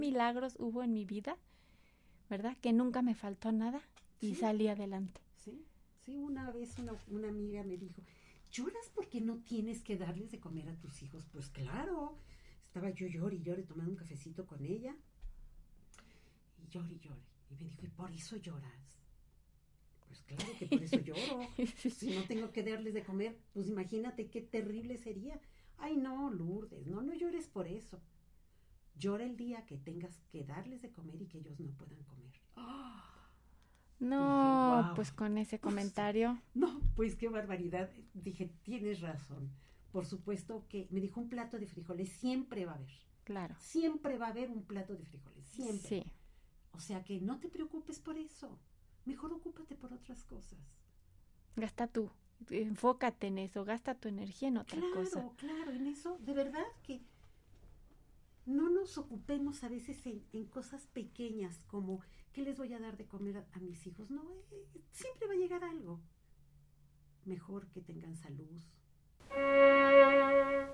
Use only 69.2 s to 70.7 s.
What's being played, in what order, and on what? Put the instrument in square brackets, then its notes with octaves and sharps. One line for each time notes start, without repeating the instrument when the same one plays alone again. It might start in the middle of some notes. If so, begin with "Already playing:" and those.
[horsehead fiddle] C#4 C#5